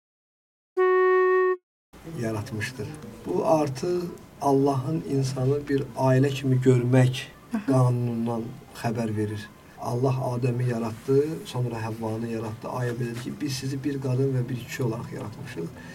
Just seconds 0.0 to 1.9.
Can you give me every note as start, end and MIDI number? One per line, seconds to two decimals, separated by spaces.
0.77 1.52 66